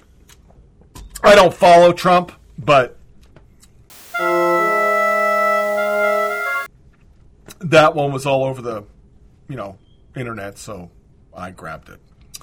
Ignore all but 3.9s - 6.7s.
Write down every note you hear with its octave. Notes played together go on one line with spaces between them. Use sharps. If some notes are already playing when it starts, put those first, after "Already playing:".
F5
F3 E5
G#3
F5
E5
F5
C#5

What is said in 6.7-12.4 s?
that one was all over the, you know, internet, so I grabbed it.